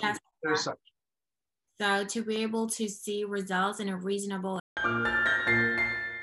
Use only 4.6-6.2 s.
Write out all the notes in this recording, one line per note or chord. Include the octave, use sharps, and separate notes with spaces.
G6
A#2 D6 F6
F6 A6
G6 A#6
A#2 A6 C7
A6 C7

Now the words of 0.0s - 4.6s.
if yes. there's such. So to be able to see results in a reasonable